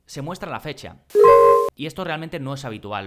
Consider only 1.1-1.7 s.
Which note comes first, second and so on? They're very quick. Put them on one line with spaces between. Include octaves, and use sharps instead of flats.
G#4 A#4 C6 C#5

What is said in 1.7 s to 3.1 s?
Y esto realmente no es habitual.